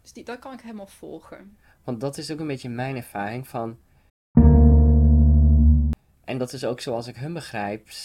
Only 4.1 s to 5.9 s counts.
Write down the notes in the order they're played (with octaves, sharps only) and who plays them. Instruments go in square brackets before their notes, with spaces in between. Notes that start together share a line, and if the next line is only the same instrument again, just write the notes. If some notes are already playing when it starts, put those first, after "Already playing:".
[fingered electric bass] D2 A#3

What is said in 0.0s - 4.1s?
Dus die, dat kan ik helemaal volgen. Want dat is ook een beetje mijn ervaring van.